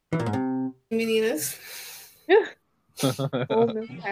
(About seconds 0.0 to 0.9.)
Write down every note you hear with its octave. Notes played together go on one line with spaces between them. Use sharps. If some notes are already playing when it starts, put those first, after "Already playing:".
E3
A#2
G#2
C3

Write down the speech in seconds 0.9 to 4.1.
meninas. oh, meu pai